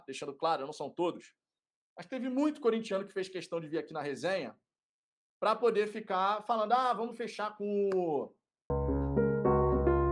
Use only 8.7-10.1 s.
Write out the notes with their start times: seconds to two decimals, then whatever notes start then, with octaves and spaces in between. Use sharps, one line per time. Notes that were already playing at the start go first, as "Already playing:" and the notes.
Already playing: C#2
8.88 C#3
9.16 G#3 A#4
9.45 C#2 F#4
9.72 C#2
9.87 F4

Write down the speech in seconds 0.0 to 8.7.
Deixando claro, não são todos. Mas teve muito corintiano que fez questão de vir aqui na resenha para poder ficar falando: ah, vamos fechar com o